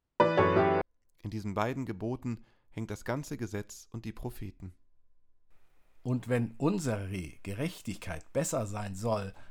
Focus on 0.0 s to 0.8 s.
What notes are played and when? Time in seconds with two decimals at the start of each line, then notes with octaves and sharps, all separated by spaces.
0.20 E3 B4 D5
0.37 F#2 A4 C#5
0.56 F#2 E4 G4